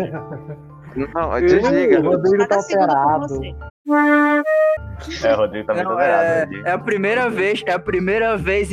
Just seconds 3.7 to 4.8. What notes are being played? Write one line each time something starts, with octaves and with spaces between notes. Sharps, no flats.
D4
D#5